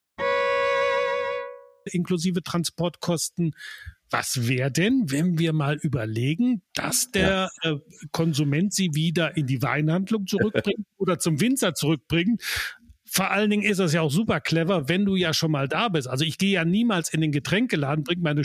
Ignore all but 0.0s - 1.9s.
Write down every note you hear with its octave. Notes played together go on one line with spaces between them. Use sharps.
B4 C#5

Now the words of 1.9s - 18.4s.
inklusive Transportkosten. Was wäre denn, wenn wir mal überlegen, dass der ja. äh, Konsument sie wieder in die Weinhandlung zurückbringt oder zum Winzer zurückbringt? Vor allen Dingen ist das ja auch super clever, wenn du ja schon mal da bist. Also ich gehe ja niemals in den Getränkeladen, bring meine